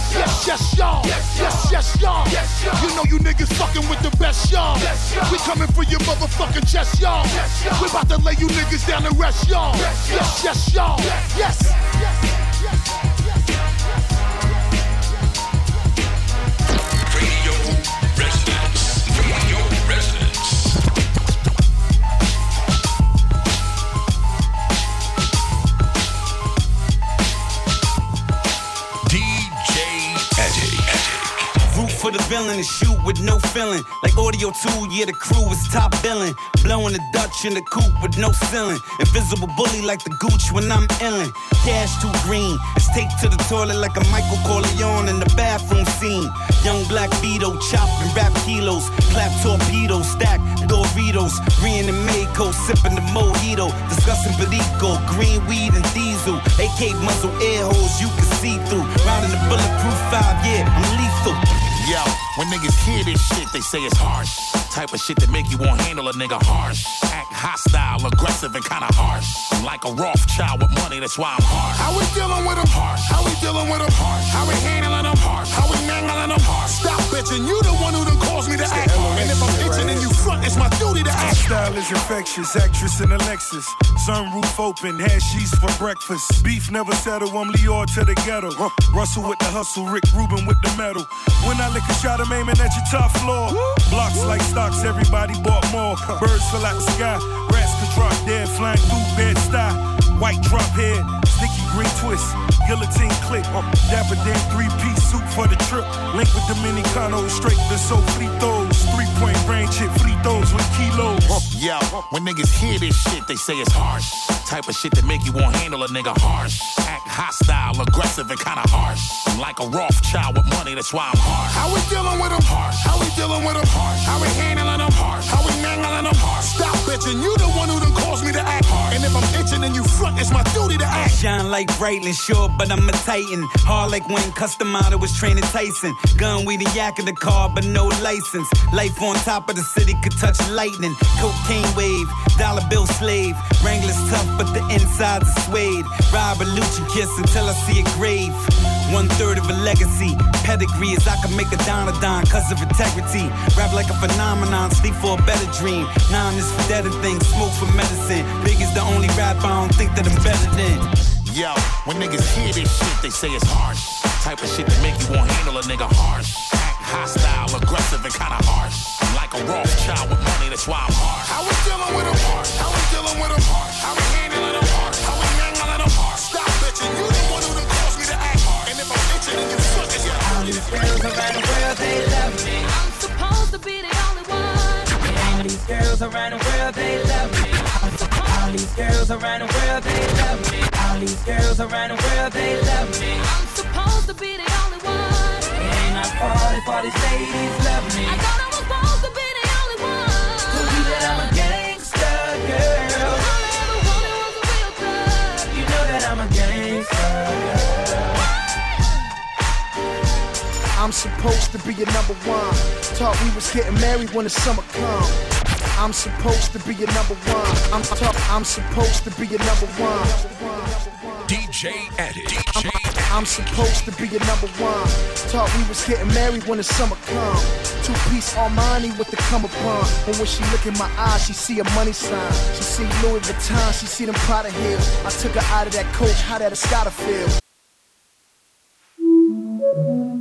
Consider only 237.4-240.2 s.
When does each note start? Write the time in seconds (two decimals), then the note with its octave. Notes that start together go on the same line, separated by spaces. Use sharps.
238.99 E4
239.27 A3
239.42 A3
239.61 C#5
239.74 D#3
239.86 B3
240.06 B3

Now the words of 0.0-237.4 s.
Yes, yes, y'all. Yes, yes, y'all. You know you niggas fucking with the best, y'all. We coming for your motherfucking chest, y'all. We about to lay you niggas down and rest, y'all. Yes, yes, y'all. Yes. No feeling. Like audio 2, yeah, the crew is top billing. Blowing the Dutch in the coupe with no ceiling. Invisible bully like the gooch when I'm illin'. Cash too green. It's taped to the toilet like a Michael Corleone in the bathroom scene. Young black Vito, chopping rap kilos. Clap torpedoes, stack Doritos. Green and Mako, sipping the mojito. Discussing Perico, green weed and diesel. AK muzzle air holes you can see through. Rounding the bulletproof five, yeah, I'm lethal. Yo, when niggas hear this shit, they say it's harsh. Type of shit that make you won't handle a nigga harsh. Act hostile, aggressive, and kinda harsh. I'm like a Rothschild with money, that's why I'm harsh. How we dealing with them? Harsh. How we dealing with them? Harsh. How we handling them? Harsh. How we mangling them? Harsh. Stop bitching, you the one who done caused me to act. And if I'm itching and you front, it's my duty to act. Style is infectious, actress in Alexis. Sunroof open, had sheets for breakfast. Beef never settle, I'm Lior to the ghetto. Russell with the hustle, Rick Rubin with the metal. When I lick a shot, I'm aiming at your top floor. Blocks like everybody bought more. Birds fill out the sky, rats could drop dead, flying through bed style. White drop head, sticky green twist, guillotine click. Uh, Dapper Dan three piece suit for the trip. Link with Dominicano, straight to so free throws. Three point range hit free throws with kilos. Yo, when niggas hear this shit, they say it's harsh. Type of shit that make you won't handle a nigga harsh. Act hostile, aggressive, and kinda harsh. I'm like a Rothschild with money, that's why I'm harsh. How we dealing with them? Harsh. How we dealing with them? Harsh. How we handling them? Harsh. How we mangling them? Harsh. Stop bitching, you the one who done caused me to act. Hard. And if I'm itching and you front, it's my duty to act. Shine like Breitling, sure, but I'm a titan. Hard like when Custom Auto was training Tyson. Gun, we the yak of the car, but no license. Life on top of the city could touch lightning. Cocaine wave, dollar bill slave. Wrangler's tough, but the insides are suede. Rob a Lucci kiss until I see a grave. One third of a legacy. Pedigree is I can make a don a don cause of integrity. Rap like a phenomenon, sleep for a better dream. Nine is for deader things, smoke for medicine. Big is the only rap I don't think that I'm better than. Yo, when niggas hear this shit, they say it's harsh. Type of shit that make you won't handle a nigga harsh. Act hostile, aggressive, and kinda harsh. I'm like a Rothschild with money, that's why I'm harsh. How we dealing with them? Harsh. How we dealing with them? Harsh. How we handling them? Harsh. How we mangling them? Harsh. Stop bitching, you the one who done caused me to act. Hard. And if I'm itching and you front, it's your duty to girls around the world, they love me. I'm supposed to be the only one. All these girls around the world, they love me. All these girls around the world, they love me. All these girls around the world, they love me. I'm supposed to be the only one. And I party for these ladies love me. I thought I was supposed to be the only one. Told you that I'm a gangster girl. All I ever wanted was a real thug. You know that I'm a gangster girl. I'm supposed to be your number one. Thought we was getting married when the summer come. I'm supposed to be your number one. I'm talk, I'm supposed to be your number one. DJ Addict. I'm, I'm supposed to be your number one. Thought we was getting married when the summer come. Two piece Armani with the come cummerbund. And when she look in my eyes, she see a money sign. She see Louis Vuitton, she see them Prada heels. I took her out of that coach, how that it's gotta feel.